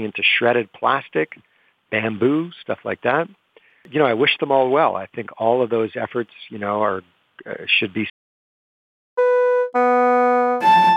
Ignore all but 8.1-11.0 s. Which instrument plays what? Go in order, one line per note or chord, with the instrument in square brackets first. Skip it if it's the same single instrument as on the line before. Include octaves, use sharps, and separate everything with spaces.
[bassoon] B4
B3
[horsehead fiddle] A5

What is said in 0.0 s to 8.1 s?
into shredded plastic, bamboo, stuff like that. You know, I wish them all well. I think all of those efforts, you know, are uh, should be